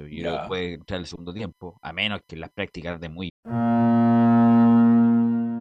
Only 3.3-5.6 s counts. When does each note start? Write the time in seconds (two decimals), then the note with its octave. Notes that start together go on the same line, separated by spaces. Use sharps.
3.47 A#2 A#3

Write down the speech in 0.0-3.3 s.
Yo creo que puede entrar el segundo tiempo, a menos que las prácticas ande muy